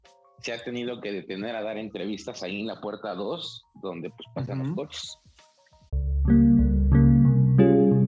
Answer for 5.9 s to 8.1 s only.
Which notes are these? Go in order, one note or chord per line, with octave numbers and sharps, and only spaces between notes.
C#2
C#3 G3 A#3
C#2
C#3 G3 A#3
C3
G3 C#4 F4 G#4
C3